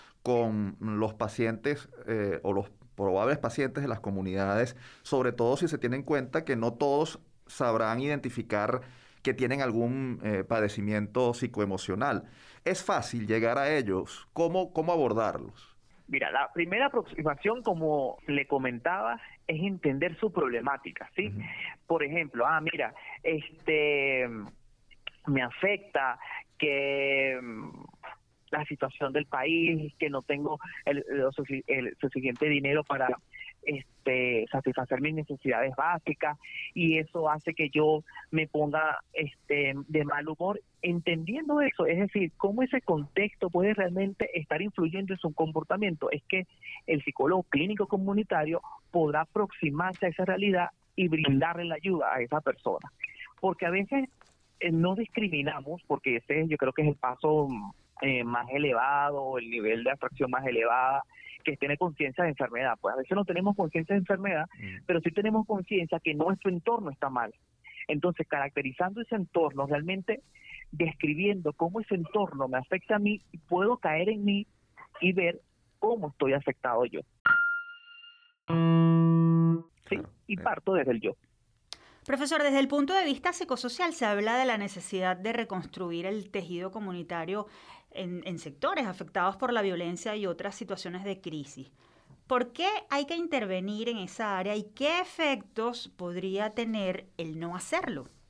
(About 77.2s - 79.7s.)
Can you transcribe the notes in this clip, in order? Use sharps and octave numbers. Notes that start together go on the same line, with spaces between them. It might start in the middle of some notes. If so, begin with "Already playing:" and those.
F6
E3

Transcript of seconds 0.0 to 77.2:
con los pacientes eh, o los probables pacientes de las comunidades, sobre todo si se tiene en cuenta que no todos sabrán identificar que tienen algún eh, padecimiento psicoemocional. ¿Es fácil llegar a ellos? ¿Cómo, cómo abordarlos? Mira, la primera aproximación, como le comentaba, es entender su problemática, ¿sí? Por ejemplo, ah, mira, este me afecta que mm, la situación del país, que no tengo el, suficiente dinero para este, satisfacer mis necesidades básicas y eso hace que yo me ponga este, de mal humor entendiendo eso, es decir, cómo ese contexto puede realmente estar influyendo en su comportamiento, es que el psicólogo clínico comunitario podrá aproximarse a esa realidad y brindarle la ayuda a esa persona. Porque a veces eh, no discriminamos, porque ese yo creo que es el paso eh, más elevado, el nivel de abstracción más elevada, que tiene conciencia de enfermedad. Pues a veces no tenemos conciencia de enfermedad, mm. pero sí tenemos conciencia que nuestro entorno está mal. Entonces, caracterizando ese entorno, realmente describiendo cómo ese entorno me afecta a mí, puedo caer en mí y ver cómo estoy afectado yo.